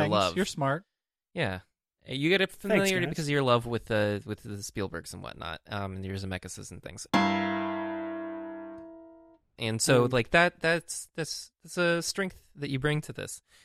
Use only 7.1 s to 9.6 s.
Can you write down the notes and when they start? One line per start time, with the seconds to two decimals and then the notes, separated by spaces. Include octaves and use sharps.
7.14 G2 E4 A#4 F5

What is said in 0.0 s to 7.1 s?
things. love. You're smart. Yeah, you get a familiarity guys. because of your love with the with the Spielbergs and whatnot, um, and your Zemeckis and things.